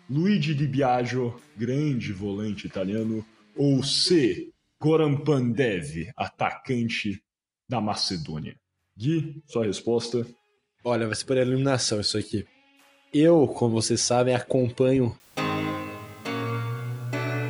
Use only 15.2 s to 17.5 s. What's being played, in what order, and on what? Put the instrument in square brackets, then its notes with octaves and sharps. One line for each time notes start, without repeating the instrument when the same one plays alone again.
[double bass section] G2 [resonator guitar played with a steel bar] D#3 G#3 C4
[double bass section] A2
[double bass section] A#2 [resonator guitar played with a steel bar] F#3 A#3 C#4
[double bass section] B2
[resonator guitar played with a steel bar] F#3 A3 D4